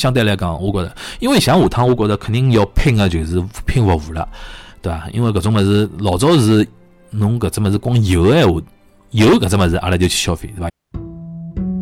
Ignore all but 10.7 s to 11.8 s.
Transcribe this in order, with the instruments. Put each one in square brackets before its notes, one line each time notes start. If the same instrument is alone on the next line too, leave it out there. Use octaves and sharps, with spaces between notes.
[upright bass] E3
F#3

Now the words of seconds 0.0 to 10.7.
相对来讲，我觉着，因为像下趟，我觉着肯定要拼个就是拼服务了，对伐？因为搿种物事老早是。侬搿只物事光有个闲话，有搿只物事，阿拉就去消费，对伐？